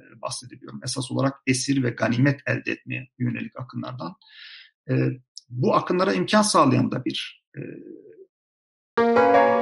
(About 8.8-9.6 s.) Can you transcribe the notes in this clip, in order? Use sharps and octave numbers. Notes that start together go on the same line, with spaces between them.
A#3 A#4
C#4 B4
A#3 C#5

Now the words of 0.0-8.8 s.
bahsedebiliyorum. Esas olarak esir ve ganimet elde etmeye yönelik akınlardan. E, bu akınlara imkan sağlayan da bir